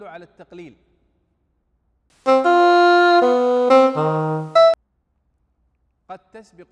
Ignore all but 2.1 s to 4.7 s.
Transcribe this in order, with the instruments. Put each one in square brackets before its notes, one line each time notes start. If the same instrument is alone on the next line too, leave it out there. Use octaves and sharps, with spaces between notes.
[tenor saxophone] C4
F4
B3
C4
D#3
E5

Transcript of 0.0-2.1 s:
على التقليل.